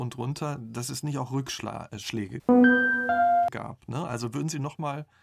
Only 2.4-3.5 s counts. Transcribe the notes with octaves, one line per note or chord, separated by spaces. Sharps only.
B3
G6
F5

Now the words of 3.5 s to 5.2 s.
gab. Ne? Also würden Sie nochmal